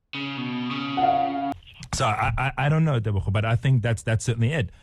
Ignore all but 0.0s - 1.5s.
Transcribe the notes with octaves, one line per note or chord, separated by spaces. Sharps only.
C#3
B2
C#3
F#5
F5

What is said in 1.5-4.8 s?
So I, I, I don't know, Tebogo, but I think that's that's certainly it.